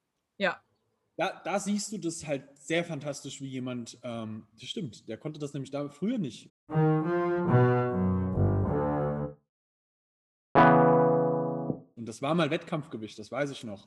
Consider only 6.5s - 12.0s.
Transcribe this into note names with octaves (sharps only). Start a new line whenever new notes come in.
D#3
F3
B2
F#2
G1
D2
C#3 E3 B3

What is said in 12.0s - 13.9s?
Und das war mal Wettkampfgewicht, das weiß ich noch.